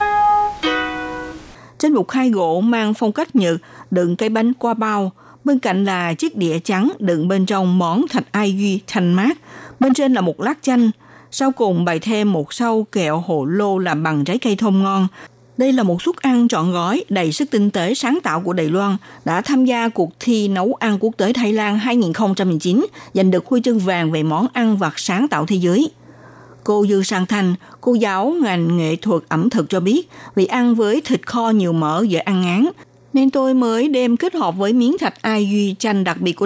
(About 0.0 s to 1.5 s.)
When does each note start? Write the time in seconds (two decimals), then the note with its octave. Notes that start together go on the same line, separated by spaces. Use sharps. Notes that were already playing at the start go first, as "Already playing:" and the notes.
Already playing: G#4 D#5 G#5
0.63 D#4 F#4 B4